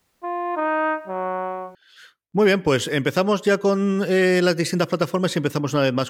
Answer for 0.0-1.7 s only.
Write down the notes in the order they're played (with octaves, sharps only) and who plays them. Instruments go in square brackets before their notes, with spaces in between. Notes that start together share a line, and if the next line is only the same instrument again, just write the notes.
[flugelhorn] F4
D#4
F#3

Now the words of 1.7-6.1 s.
Muy bien, pues empezamos ya con eh, las distintas plataformas y empezamos una vez más